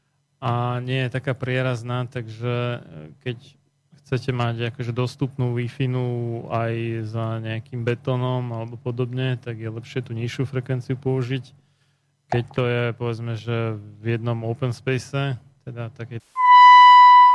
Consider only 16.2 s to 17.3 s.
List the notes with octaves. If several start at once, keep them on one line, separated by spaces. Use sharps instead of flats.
B5